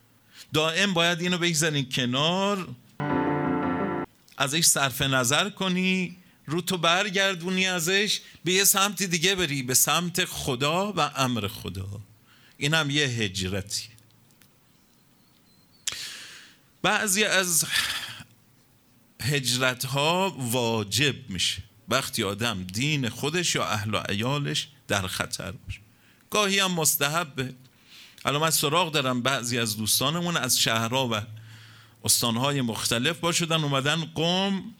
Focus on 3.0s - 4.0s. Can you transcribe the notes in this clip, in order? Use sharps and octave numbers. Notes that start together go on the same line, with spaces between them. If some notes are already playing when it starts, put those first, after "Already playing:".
Already playing: D3 G3
F2
D3
F2
F2
G3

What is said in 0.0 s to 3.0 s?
دائم باید اینو بگذارین کنار